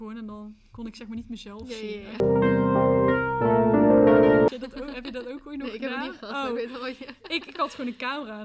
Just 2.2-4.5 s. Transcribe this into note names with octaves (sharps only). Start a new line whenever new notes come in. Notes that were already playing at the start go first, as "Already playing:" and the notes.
Already playing: E2 C3 G3 A#4
A#4
E2 C5
C3 G3
C2 A#4
A#2 A3 A4
C2 D4
C5
A#2 A3 A#4
A#4